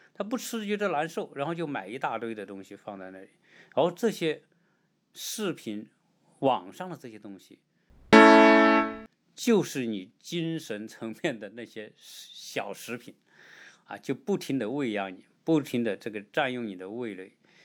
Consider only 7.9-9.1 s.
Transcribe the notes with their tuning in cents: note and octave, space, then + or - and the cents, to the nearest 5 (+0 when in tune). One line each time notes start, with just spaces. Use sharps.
A3 +0 C#4 +15 E4 +0